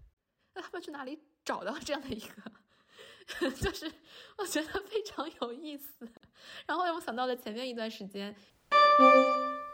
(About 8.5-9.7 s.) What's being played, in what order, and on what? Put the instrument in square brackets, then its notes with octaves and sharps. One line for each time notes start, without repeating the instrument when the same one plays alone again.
[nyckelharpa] D5
[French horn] C4 [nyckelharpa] D5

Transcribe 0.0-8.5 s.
那他们去哪里找到这样的一个？就是我觉得非常有意思，然后我想到了前面一段时间，